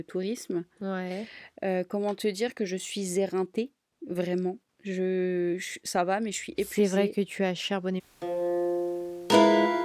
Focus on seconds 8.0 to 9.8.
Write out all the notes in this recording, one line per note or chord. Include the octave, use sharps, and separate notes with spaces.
F3
G#3 E4 F4 A#4 B4 F5